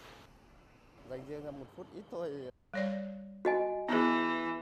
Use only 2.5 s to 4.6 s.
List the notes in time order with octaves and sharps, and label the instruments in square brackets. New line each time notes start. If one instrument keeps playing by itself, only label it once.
[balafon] G3 C#5 D5
[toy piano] F#4 D#5 G#5
[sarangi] E3 [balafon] B3 G#4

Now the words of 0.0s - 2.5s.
Dành riêng ra một phút ít thôi,